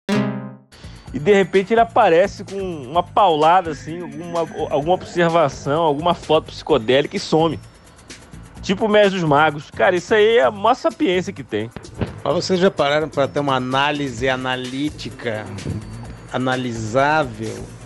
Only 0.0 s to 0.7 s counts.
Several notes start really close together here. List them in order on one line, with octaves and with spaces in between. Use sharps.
G3 G#3 C3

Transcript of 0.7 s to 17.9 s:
e de repente ele aparece com uma paulada assim, alguma, alguma observação, alguma foto psicodélica e some. Tipo o Mestre dos Magos. Cara, isso aí é a maior sapiência que tem. Mas vocês já pararam para ter uma análise analítica, analisável,